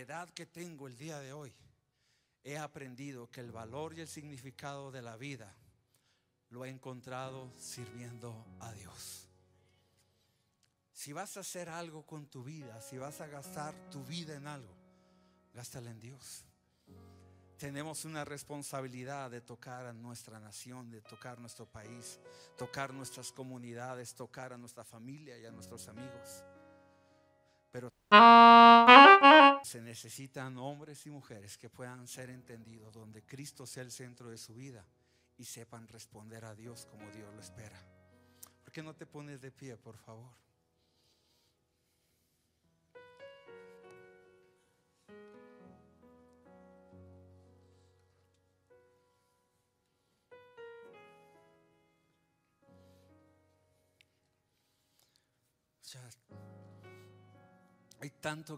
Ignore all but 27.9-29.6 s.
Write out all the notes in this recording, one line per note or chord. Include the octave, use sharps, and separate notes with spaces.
G#3
A#3
B3
C#4
G4
C#4
D#4
C#4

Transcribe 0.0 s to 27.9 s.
edad que tengo el día de hoy, he aprendido que el valor y el significado de la vida lo he encontrado sirviendo a Dios. Si vas a hacer algo con tu vida, si vas a gastar tu vida en algo, gástala en Dios tenemos una responsabilidad de tocar a nuestra nación, de tocar nuestro país, tocar nuestras comunidades, tocar a nuestra familia y a nuestros amigos. Pero